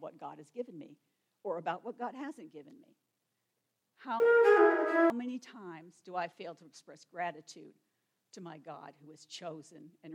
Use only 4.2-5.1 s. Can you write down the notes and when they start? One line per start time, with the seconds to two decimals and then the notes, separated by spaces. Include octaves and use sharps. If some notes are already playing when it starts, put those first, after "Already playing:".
Already playing: A#4
4.43 G#4
4.57 E4
4.71 D#4
4.86 E4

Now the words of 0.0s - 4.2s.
what God has given me or about what God hasn't given me? How